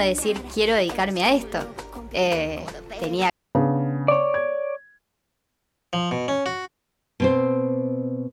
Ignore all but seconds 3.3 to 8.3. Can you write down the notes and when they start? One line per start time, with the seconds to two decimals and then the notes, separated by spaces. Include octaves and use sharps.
3.55 C#3 B3 D4
4.08 C#5 D5
4.34 G#6
5.93 F3
6.11 B2
6.28 C#4
6.46 F#4
7.20 B2 C4 C5